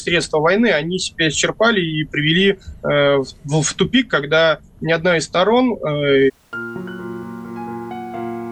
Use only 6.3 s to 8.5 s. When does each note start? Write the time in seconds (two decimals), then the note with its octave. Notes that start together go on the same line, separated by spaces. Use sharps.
6.53 A#2 F6
6.76 F#3
6.87 F#6
6.99 A#2
7.22 A#2
7.45 A#2
7.56 G#5
7.68 A#2
7.90 A#2 F#5
8.14 A#2 F5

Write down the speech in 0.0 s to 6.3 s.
средства войны, они себя исчерпали и привели в тупик, когда ни одна из сторон